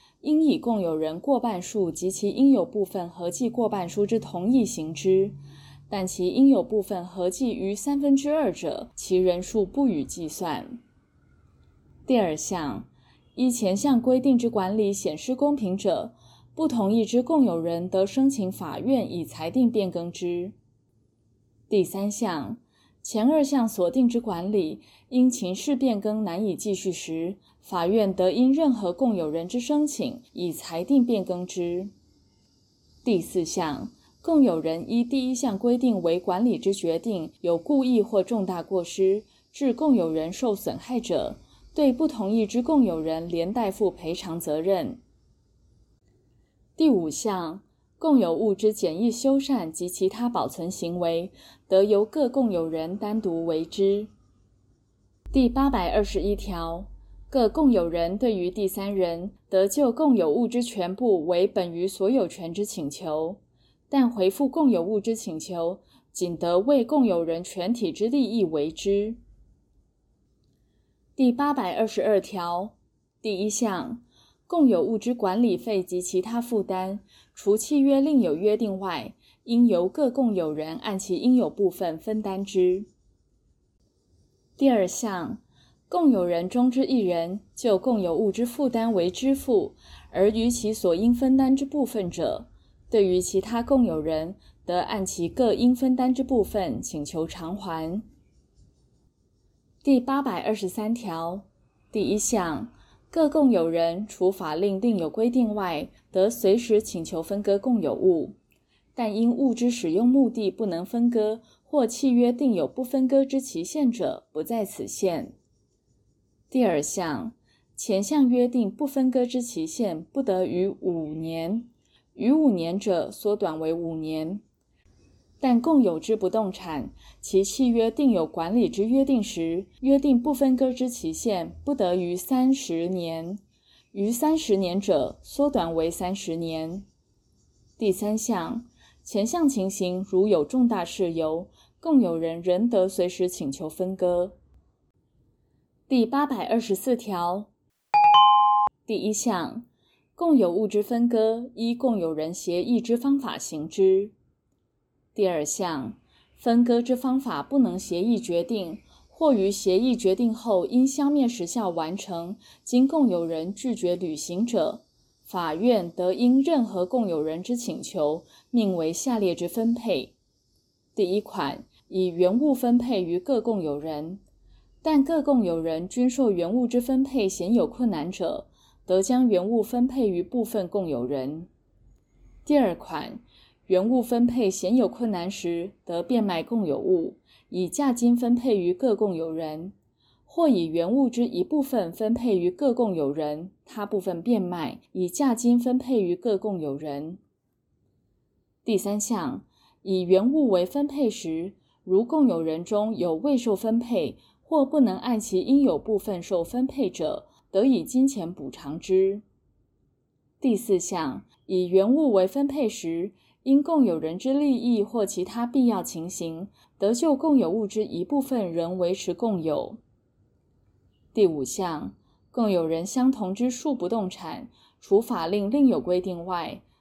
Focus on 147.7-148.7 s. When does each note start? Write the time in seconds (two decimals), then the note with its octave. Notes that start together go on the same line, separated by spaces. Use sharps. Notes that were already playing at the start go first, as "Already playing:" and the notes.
147.94 G#5
148.04 G#5
148.14 C6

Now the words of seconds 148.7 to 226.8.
第一项，共有物之分割，依共有人协议之方法行之。第二项。分割之方法不能协议决定，或于协议决定后因消灭时效完成，经共有人拒绝履行者，法院得因任何共有人之请求，命为下列之分配：第一款，以原物分配于各共有人，但各共有人均受原物之分配显有困难者，得将原物分配于部分共有人。第二款。原物分配显有困难时，得变卖共有物，以价金分配于各共有人，或以原物之一部分分配于各共有人，他部分变卖，以价金分配于各共有人。第三项，以原物为分配时，如共有人中有未受分配或不能按其应有部分受分配者，得以金钱补偿之。第四项，以原物为分配时，因共有人之利益或其他必要情形，得就共有物之一部分仍维持共有。第五项，共有人相同之数不动产，除法令另有规定外，